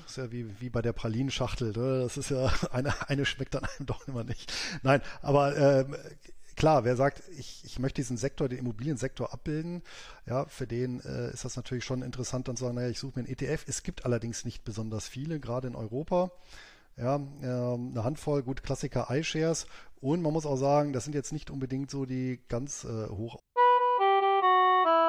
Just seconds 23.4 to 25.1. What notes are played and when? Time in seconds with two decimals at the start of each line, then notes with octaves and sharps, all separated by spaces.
23.57 B4
23.79 B4
23.99 G4
24.21 G4
24.42 F#4
24.85 E4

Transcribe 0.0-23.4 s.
Das ist ja wie, wie bei der Pralinschachtel, ne? Das ist ja, eine, eine schmeckt dann einem doch immer nicht. Nein, aber ähm, klar, wer sagt, ich, ich möchte diesen Sektor, den Immobiliensektor abbilden, ja, für den äh, ist das natürlich schon interessant, dann zu sagen, naja, ich suche mir einen ETF. Es gibt allerdings nicht besonders viele, gerade in Europa. Ja, ähm, eine Handvoll, gut, Klassiker iShares. Und man muss auch sagen, das sind jetzt nicht unbedingt so die ganz äh, hoch